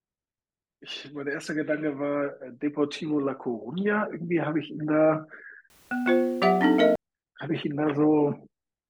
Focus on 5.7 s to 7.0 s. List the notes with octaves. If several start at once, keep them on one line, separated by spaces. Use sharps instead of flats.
B3
B3 F4 C5
F#3 G4 D5 E5 F#5
C4 D4 D#4 A4
A#3 A#4 D#5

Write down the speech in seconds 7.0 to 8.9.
habe ich ihn da so,